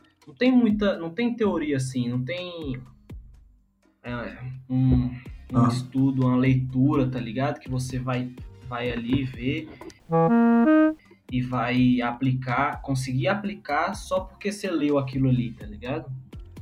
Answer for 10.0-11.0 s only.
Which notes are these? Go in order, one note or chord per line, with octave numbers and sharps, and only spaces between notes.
E3
A#3
D#4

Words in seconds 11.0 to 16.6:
e vai aplicar, conseguir aplicar só porque você leu aquilo ali, tá ligado?